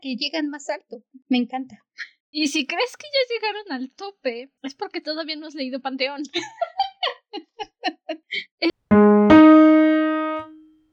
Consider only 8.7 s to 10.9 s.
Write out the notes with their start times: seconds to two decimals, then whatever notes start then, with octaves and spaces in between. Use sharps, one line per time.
8.91 G#3
9.30 D#4